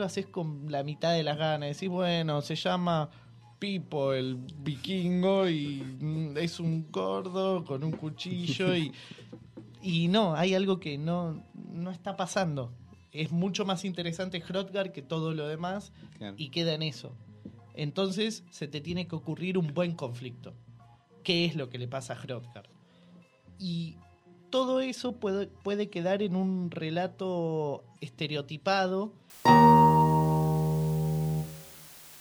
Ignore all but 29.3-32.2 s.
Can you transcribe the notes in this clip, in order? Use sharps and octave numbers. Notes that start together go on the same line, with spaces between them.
D#2 A#5